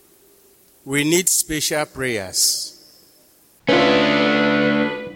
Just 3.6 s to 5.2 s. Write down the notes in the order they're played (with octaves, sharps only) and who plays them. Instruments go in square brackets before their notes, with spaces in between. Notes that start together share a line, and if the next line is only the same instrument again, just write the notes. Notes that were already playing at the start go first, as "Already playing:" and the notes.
[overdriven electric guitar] A3 D4 [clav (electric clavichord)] C#4 F4 [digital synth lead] B4